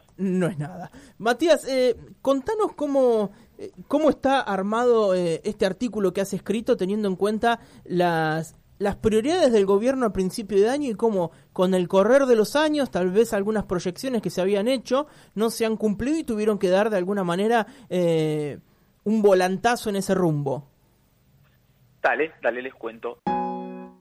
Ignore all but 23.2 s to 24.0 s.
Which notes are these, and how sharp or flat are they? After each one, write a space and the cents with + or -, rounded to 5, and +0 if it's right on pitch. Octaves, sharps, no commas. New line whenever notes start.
F#3 +0 B3 +25 G#5 +0